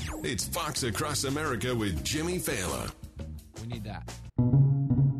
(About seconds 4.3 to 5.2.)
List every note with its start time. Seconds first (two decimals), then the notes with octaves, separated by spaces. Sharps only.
4.38 B2
4.53 C#3
4.90 B2
4.98 C#3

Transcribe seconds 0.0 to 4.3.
it's Fox Across America with Jimmy Failla. We need that.